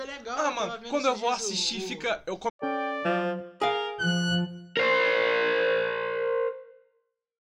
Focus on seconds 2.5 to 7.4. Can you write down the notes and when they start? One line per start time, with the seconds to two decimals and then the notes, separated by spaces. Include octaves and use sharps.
2.62 C#4 A4 D5 G5
3.05 F3 F#3 F4 C5
3.61 G#4 A#4 F5
4.00 F3 F#6
4.77 A#4 C5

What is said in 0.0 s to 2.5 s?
legal. Ah, mano, quando eu vou assistir, o- fica. Eu,